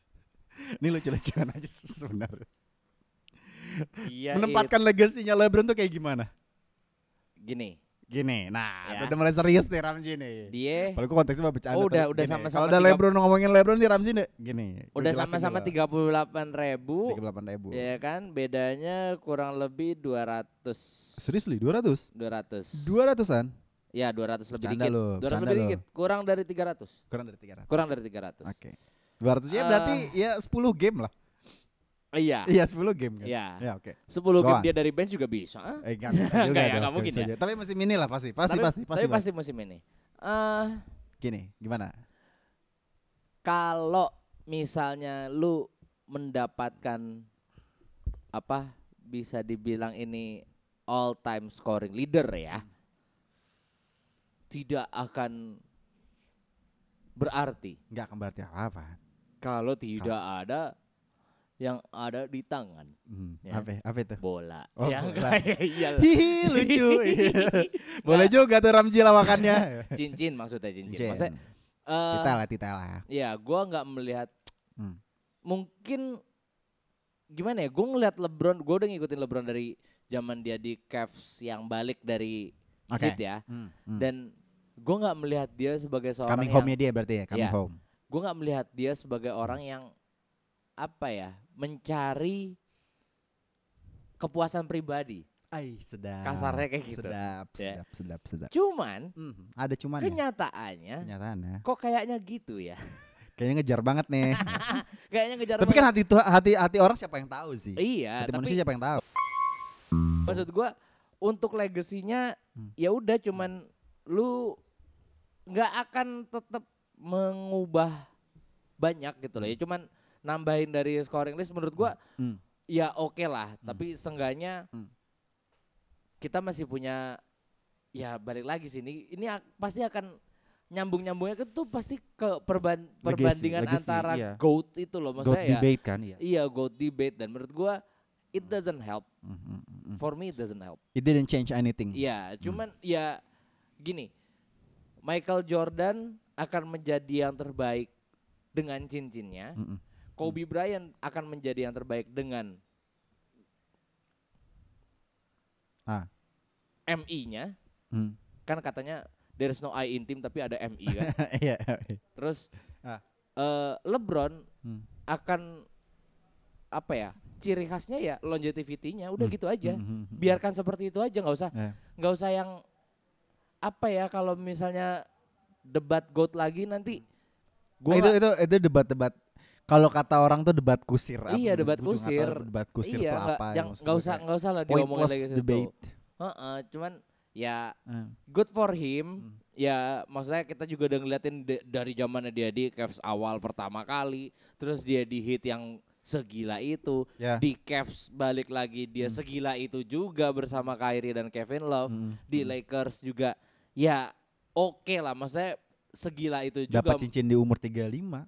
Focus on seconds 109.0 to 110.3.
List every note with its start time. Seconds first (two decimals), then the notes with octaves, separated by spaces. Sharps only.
109.16 C6 C#6
109.92 E2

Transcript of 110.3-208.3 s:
maksud gua untuk legasinya ya udah cuman lu nggak akan tetap mengubah banyak gitu loh ya cuman nambahin dari scoring list menurut gua Hmm. ya oke lah tapi seenggaknya Hmm. kita masih punya ya balik lagi sini ini pasti akan nyambung nyambungnya itu pasti ke perban- perbandingan legacy, antara iya. goat itu loh Goat maksudnya ya debate kan ya. iya goat debate dan menurut gua it doesn't help Hmm, for me it doesn't help It didn't change anything. Iya, cuman ya gini, Michael Jordan akan menjadi yang terbaik dengan cincinnya. Mm-mm. Kobe Bryant akan menjadi yang terbaik dengan Ah. MI-nya. Hmm. Kan katanya there's no I in team tapi ada MI kan. Iya. Terus Ah. eh, LeBron Hmm. akan apa ya? Ciri khasnya ya longevity-nya udah gitu aja. Hmm, hmm, hmm. Biarkan seperti itu aja nggak usah Eh. nggak usah yang apa ya kalau misalnya debat goat lagi nanti Nah, gua itu itu itu debat-debat. Kalau kata orang tuh debat kusir. Iya debat kusir debat kusir iya, nggak- apa. yang nggak usah nggak usah lah diomongin lagi situ. debate. Heeh, cuman ya Eh. good for him ya maksudnya kita juga udah ngeliatin de- dari zamannya dia di Cavs awal pertama kali terus dia di hit yang segila itu Ya. di Cavs balik lagi dia segila itu juga bersama Kyrie dan Kevin Love di Lakers juga ya oke lah maksudnya segila itu juga Dapat cincin di umur 35.